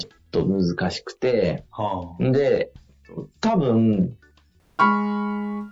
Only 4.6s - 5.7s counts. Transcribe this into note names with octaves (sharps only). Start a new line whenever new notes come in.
G#3 B5 C#6 F6